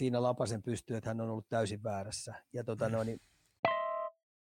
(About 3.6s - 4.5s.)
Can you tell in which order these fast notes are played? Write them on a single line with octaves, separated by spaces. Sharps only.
E5 C6 D#5